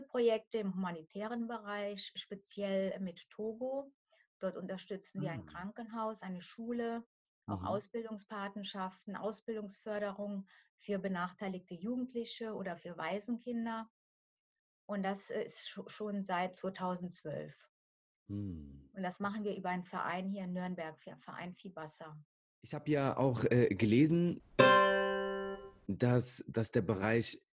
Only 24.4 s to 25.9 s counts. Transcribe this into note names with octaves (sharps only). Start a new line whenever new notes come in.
G3 C5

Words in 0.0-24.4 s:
Projekte im humanitären Bereich, speziell mit Togo. Dort unterstützen wir ein ah. Krankenhaus, eine Schule, auch mhm. Ausbildungspatenschaften, Ausbildungsförderung für benachteiligte Jugendliche oder für Waisenkinder. Und das ist schon seit 2012. Mhm. Und das machen wir über einen Verein hier in Nürnberg, Verein Fibassa. Ich habe ja auch äh, gelesen,